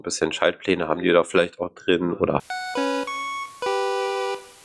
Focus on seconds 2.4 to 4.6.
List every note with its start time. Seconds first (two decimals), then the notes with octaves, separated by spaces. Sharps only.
2.50 F#5
2.75 C#4 B4
3.07 C#6
3.62 G4 B4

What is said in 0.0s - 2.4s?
bisschen Schaltpläne haben die da vielleicht auch drin oder